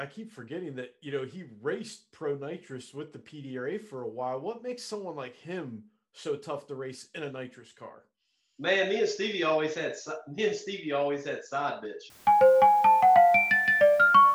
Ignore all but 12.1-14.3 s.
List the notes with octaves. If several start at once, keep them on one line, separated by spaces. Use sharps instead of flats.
G#5
C5
G#5
A5
F#5
F5
D7
A6
A6
D5
F6
C#6